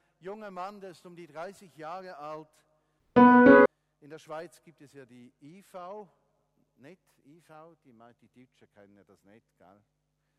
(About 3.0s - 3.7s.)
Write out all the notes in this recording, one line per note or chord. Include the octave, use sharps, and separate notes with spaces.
B3 B4
C#4 G#4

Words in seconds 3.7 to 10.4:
In der Schweiz gibt es ja die IV, nicht IV, die, die Deutschen kennen das nicht, gell?